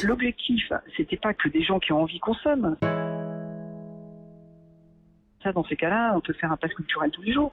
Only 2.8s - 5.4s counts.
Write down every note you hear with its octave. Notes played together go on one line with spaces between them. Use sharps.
E3 G#3 E4 C#5